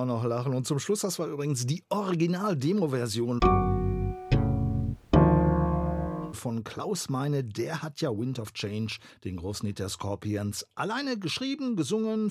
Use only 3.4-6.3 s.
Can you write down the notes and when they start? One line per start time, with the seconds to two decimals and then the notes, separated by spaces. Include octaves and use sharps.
3.42 G1 F#2 F#4 C#6 D6
4.32 F1 A2 C#3
5.13 G#1 D2 F3